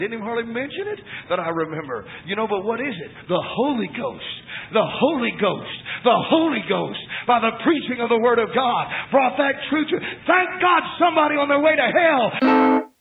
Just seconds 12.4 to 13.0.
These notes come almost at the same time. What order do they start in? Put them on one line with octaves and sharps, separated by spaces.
C4 D#4 A4